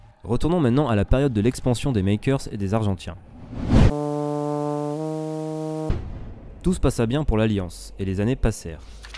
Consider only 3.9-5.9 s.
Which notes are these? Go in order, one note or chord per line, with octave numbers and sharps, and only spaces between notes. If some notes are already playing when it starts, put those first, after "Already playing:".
Already playing: D3
D#3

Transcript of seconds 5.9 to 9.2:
Tout se passa bien pour l'Alliance, et les années passèrent.